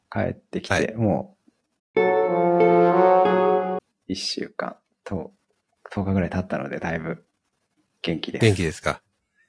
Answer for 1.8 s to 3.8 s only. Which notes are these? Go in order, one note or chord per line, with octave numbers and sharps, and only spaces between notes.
F#3 A4
F3
A4
F#3
F#3 G#4